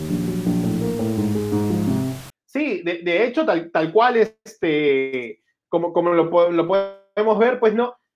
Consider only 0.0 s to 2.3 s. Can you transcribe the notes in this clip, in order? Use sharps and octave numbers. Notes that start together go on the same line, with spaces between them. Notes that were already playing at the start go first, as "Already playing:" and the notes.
Already playing: D#2
A#1
F#3
A#1
A2
A#3
A2
G#2
G#3
G#2
F3
C3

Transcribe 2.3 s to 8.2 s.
Sí, de, hecho, tal, tal cual, este, como, como lo, podemos ver, pues no.